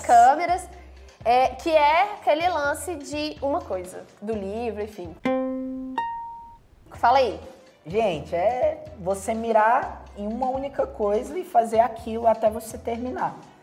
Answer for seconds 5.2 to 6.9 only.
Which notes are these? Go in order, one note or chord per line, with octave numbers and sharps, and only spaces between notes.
C4
A#5